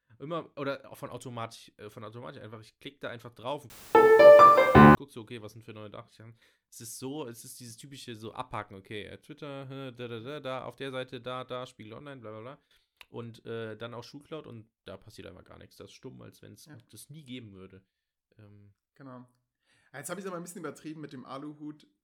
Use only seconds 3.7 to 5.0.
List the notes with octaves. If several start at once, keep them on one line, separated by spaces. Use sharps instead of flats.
A4
D5
D6
C5
D2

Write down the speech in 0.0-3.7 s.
Immer, oder auch von automatisch, äh, von automatisch einfach, ich klicke da einfach drauf und